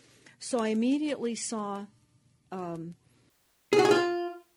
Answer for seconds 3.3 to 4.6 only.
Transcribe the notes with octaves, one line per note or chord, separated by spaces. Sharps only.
G#4
F#4
G#4
F4